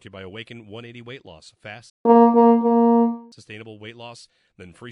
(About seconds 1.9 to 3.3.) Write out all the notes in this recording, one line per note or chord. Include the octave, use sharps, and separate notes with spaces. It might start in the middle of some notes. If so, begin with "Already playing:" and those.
A#3
A#3
A#3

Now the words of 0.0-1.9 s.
to you by Awaken 180 Weight Loss. Fast,